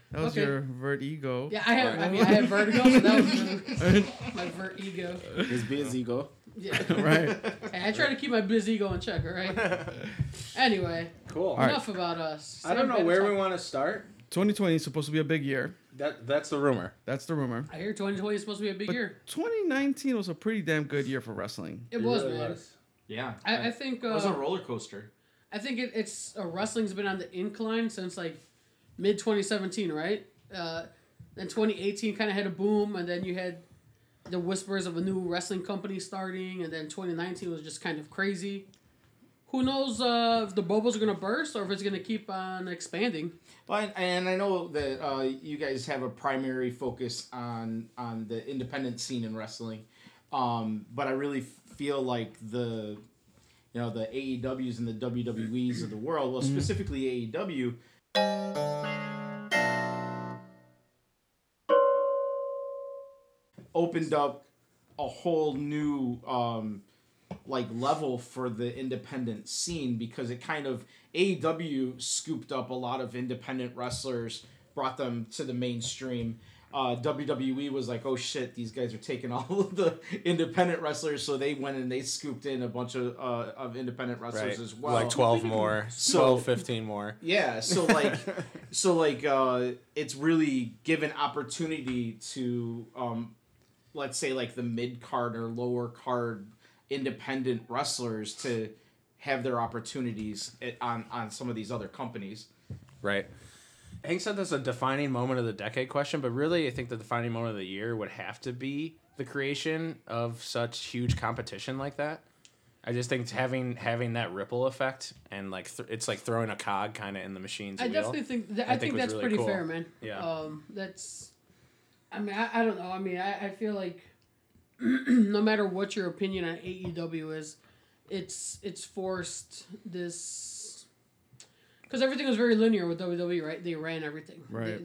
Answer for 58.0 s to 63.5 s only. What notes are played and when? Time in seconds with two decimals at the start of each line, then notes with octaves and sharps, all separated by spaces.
58.15 G3 C5 D#5 G#5
58.55 D3
58.83 G#3 G#4 C#5
59.52 B1 D4 F4 F#4 E5 C7 G7
61.69 B4 C#5 D5 C6 C#6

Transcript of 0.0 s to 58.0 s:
that was Okay. your vertigo. Yeah, I have. I mean, I have vertigo, so that was my vertigo. His biz ego. Yeah. right. Hey, I try to keep my biz ego in check, all right? Anyway, Cool. right. enough about us. I don't know Sam where we want to start. 2020 is supposed to be a big year. That that's the rumor. That's the rumor. I hear 2020 is supposed to be a big But year. 2019 was a pretty damn good year for wrestling. It was, really man. was. Yeah, I, I think it was a uh, roller coaster. I think it, it's uh, wrestling's been on the incline since like mid 2017, right? Uh, then 2018 kind of had a boom, and then you had the whispers of a new wrestling company starting, and then 2019 was just kind of crazy. Who knows uh, if the bubbles are gonna burst or if it's gonna keep on expanding? But and I know that uh, you guys have a primary focus on on the independent scene in wrestling, um, but I really feel like the you know the AEWs and the WWEs of the world, well specifically AEW,